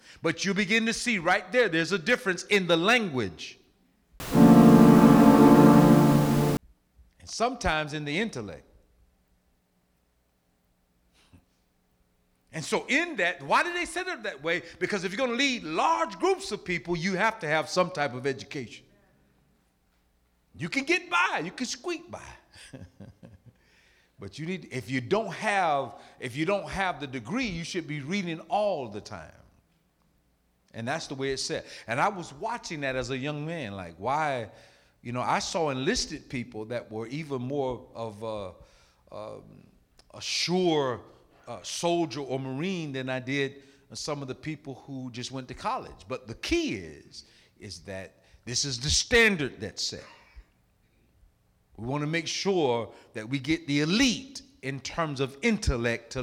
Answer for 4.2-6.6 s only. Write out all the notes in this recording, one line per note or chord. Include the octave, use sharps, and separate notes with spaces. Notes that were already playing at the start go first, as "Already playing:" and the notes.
D3 F3 A3 A#3 C#4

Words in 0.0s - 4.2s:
But you begin to see right there, there's a difference in the language